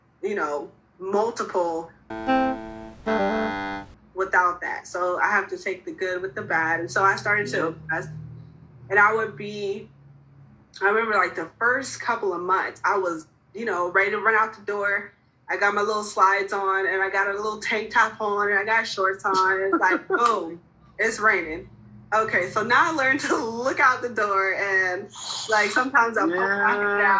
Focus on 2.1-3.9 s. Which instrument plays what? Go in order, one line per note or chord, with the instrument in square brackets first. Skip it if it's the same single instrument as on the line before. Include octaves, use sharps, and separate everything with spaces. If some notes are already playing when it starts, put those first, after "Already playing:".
Already playing: [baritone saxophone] A2
[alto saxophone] C4
[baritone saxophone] G2 [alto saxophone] A3
[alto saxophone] G3
A3